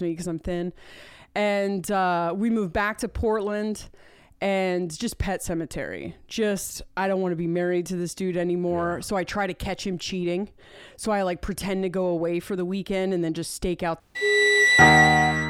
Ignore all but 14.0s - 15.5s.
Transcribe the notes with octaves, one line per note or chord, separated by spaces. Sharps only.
G#4 B6
D#2 D#3 F#5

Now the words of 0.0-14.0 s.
me because i'm thin and uh, we moved back to portland and just pet cemetery. Just i don't want to be married to this dude anymore. So i try to catch him cheating. So i like pretend to go away for the weekend and then just stake out